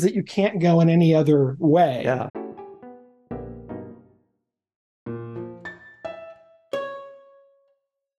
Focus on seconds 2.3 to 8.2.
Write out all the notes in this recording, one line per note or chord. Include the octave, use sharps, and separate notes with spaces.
A3 C#4 E4 F#4 G4 A4
G4 G#5
B3
A#1 D3 A#3 B3 G4 E5
G2 B2 A#3 D#4
A#2
F3
A6
E5
C#5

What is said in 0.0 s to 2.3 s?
that you can't go in any other way. Yeah.